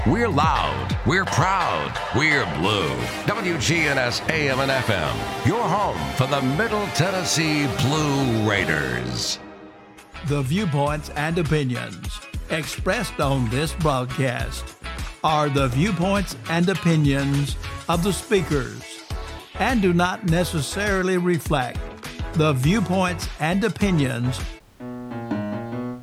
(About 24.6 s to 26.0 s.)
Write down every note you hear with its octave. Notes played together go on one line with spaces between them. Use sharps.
B2
A#2
G#2
A#2
B2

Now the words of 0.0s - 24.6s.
We're loud, we're proud, we're blue. WGNS AM and FM, your home for the Middle Tennessee Blue Raiders. The viewpoints and opinions expressed on this broadcast are the viewpoints and opinions of the speakers and do not necessarily reflect the viewpoints and opinions